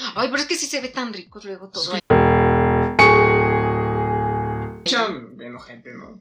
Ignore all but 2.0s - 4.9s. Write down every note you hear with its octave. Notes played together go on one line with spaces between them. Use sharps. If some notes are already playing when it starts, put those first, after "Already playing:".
E1
D1 G#4 C#6 C#7